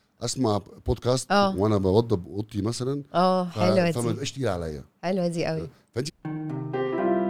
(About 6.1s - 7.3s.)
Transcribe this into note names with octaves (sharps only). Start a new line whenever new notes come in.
D#3
C3
C4 G4
E4
G3 F4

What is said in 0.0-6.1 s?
أسمع بودكاست آه. وأنا بوضب أوضتي مثلا آه حلوة فما دي تبقاش تقيل عليا حلوة دي قوي فأنت